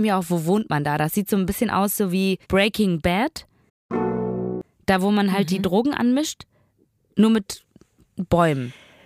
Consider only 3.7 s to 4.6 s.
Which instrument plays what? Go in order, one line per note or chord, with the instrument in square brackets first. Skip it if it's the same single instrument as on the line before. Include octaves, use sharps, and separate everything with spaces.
[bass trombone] B1 [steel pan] A#3 F#4 A4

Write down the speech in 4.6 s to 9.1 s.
da wo man halt mhm. die Drogen anmischt, nur mit Bäumen.